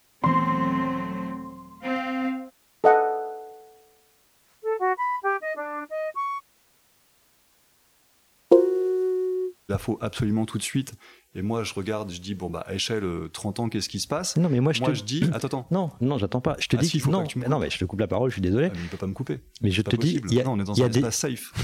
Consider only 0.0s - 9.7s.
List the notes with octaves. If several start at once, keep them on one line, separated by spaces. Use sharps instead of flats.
D#1 E3 F#3 A3 B3 C4 C6
C4 F5
A4 D#5 F#5
A4
F#4
B5
G4
D#5
D4
D#5
C#6
F4 F#4 A#4 C5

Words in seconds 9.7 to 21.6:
la faut absolument tout de suite, et moi je regarde, je dis bon bah à échelle euh, 30 ans, qu'est-ce qui se passe? Non, mais moi je Moi te je dis attends attends, non, non, j'attends pas. Je te Ah dis si, faut pas non, que tu me non, mais je te coupe la parole. Je suis désolé. Ah, mais il peut pas me couper. Mais je te pas dis, il y a, non, on est dans il y a un des, safe.